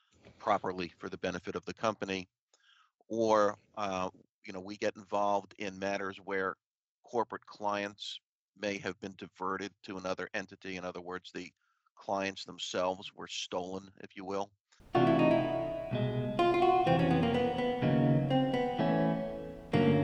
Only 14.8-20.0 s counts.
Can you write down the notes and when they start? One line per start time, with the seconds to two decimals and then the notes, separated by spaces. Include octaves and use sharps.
14.95 C3 E3 A3 D4 F4 F#4
15.07 E4
15.19 D#4
15.31 E4
15.91 C2 B2 G#3
16.39 F4
16.54 F4
16.62 F#4
16.86 F2 C3 E3 C4
16.99 C#4
17.11 B3
17.23 A#3
17.34 B3
17.58 B3
17.82 D#2 C#3 F#3 A#3 D#4
18.30 C4
18.54 B3
18.79 E3 A3 C#4
19.73 G2 D3 F#3 A3 A#3 C#4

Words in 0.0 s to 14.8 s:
properly for the benefit of the company, or uh, you know we get involved in matters where corporate clients may have been diverted to another entity. In other words, the clients themselves were stolen, if you will,